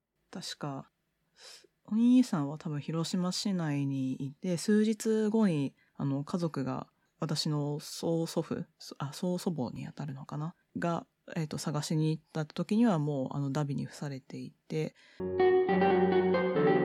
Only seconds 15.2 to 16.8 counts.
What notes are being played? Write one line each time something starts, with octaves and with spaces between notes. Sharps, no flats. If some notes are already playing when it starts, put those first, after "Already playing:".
Already playing: F#2 F#3
F#4
F#2 F#3 G4
G4
F#4
F#4
C5
E2 D3 F#3 A4
G4